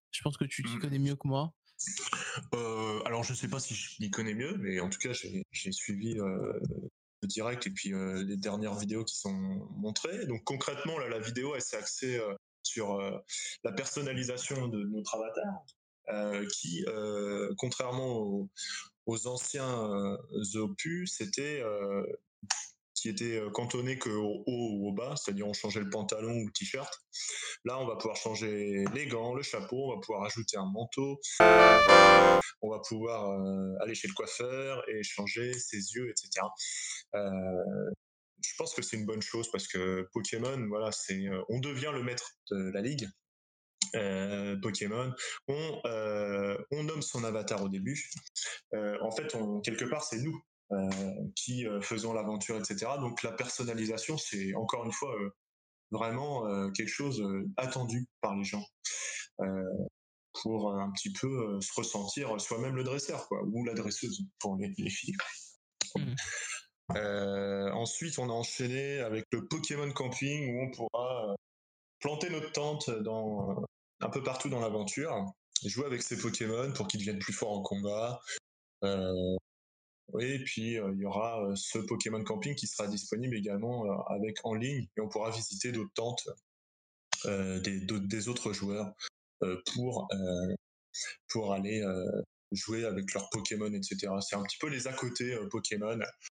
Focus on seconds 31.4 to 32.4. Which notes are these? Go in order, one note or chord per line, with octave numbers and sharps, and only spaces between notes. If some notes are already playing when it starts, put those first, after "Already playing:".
Already playing: A2 F3 A3
D5
G2 F3 C4 D5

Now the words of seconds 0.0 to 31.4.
Je pense que tu t'y Mm. connais mieux que moi. Euh, alors je sais pas si je m'y connais mieux, mais en tout cas j'ai suivi euh, le direct et puis euh, les dernières vidéos qui sont montrées. Donc concrètement là la vidéo elle s'est axée sur la personnalisation de notre avatar, qui contrairement aux, aux anciens opus, c'était qui était euh, cantonné qu'au haut ou au bas, c'est-à-dire on changeait le pantalon ou le t-shirt. Là, on va pouvoir changer les gants, le chapeau, on va pouvoir ajouter un manteau,